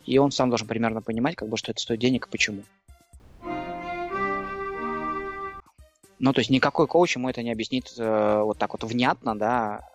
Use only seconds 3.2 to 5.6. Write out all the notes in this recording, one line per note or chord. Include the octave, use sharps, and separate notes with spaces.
C3 F3 C4 D#4 F4
F4
C3 G3 D4 G4
G4
D#3 A#3 D#4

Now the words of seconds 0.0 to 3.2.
И он сам должен примерно понимать, как бы, что это стоит денег и почему.